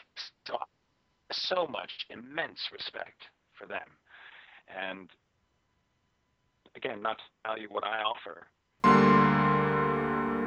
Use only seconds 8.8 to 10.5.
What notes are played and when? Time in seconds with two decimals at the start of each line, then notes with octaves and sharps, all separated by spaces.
8.84 D2 D3 G3 A#3 C6